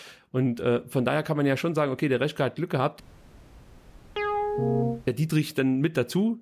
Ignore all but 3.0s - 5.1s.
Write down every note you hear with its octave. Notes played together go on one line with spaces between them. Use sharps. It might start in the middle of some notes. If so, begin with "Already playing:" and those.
G#4
C3 A#3